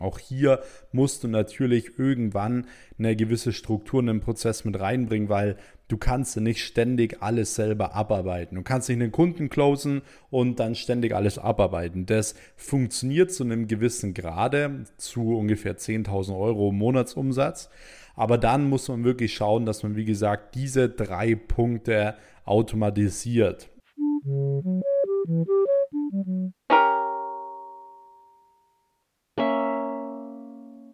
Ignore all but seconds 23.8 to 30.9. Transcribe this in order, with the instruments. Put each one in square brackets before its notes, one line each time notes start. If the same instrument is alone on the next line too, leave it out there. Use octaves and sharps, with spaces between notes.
[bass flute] D4
C#3
F#3
C#5
G4
E3
G4
C#5
D4
G3
F#3
[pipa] C#4 G4 A#4
[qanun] A#3 C#4 E5